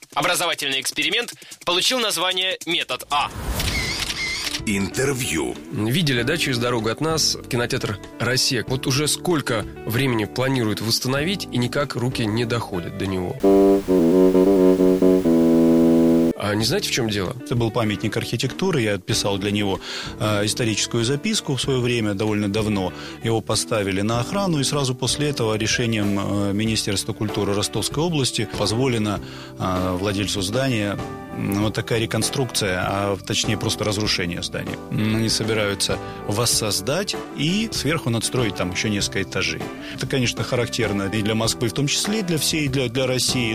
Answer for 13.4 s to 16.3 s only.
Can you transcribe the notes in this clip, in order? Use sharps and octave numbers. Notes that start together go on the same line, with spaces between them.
G2
F#2
E2
F#2
F#2
G2
F#2
F#2
F#2
E2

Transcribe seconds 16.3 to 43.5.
А не знаете, в чем дело? Это был памятник архитектуры. Я писал для него э, историческую записку в свое время, довольно давно. Его поставили на охрану, и сразу после этого решением э, Министерства культуры Ростовской области позволено э, владельцу здания вот такая реконструкция, а точнее просто разрушение здания. Они собираются воссоздать и сверху надстроить там еще несколько этажей. Это, конечно, характерно и для Москвы в том числе, и для всей, для, для России.